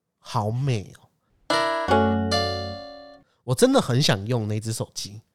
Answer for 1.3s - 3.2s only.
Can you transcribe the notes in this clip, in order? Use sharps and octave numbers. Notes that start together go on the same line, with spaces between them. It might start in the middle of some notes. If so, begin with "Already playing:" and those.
D4 E4 A#4
F#2 F#3 A3 C#4 F#4
D5 F5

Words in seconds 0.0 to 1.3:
好美哦，